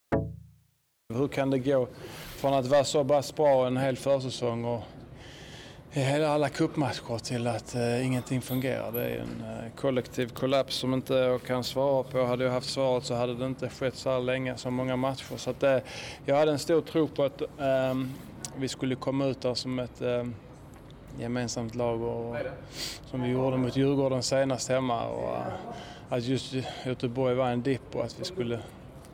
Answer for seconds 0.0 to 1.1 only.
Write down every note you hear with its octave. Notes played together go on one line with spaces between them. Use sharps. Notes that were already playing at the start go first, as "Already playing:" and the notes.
D#2 A2 C#3 E3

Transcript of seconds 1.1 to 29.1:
Hur kan det gå från att vara så pass bra en hel försäsong och i hela alla cupmatcher till att eh, ingenting fungerar. Det är en eh, kollektiv kollaps som inte jag kan svara på. Hade jag haft svaret så hade det inte skett så här länge, så många matcher. Så att, eh, jag hade en stor tro på att ehm, vi skulle komma ut där som ett ehm, gemensamt lag och, som vi gjorde mot Djurgården senast hemma. Och, att just Göteborg var en dipp och att vi skulle